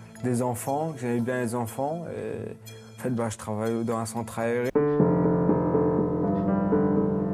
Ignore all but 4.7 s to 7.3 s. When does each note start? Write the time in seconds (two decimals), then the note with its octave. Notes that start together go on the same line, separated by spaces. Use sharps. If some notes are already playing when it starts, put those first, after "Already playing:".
4.75 D3
5.00 F1
5.24 D3
5.49 F1
5.74 D3
5.99 F1
6.23 G2
6.48 G3
6.72 D3
6.97 D3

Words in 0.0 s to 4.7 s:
des enfants, que j'aimais bien les enfants. En fait, bah, je travaille dans un centre aéré.